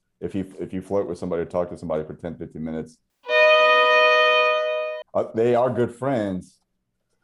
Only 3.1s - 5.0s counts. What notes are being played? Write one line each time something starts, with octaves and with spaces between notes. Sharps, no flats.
B4 D#5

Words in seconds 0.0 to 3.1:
If he if you flirt with somebody or talk to somebody for 10, 15 minutes,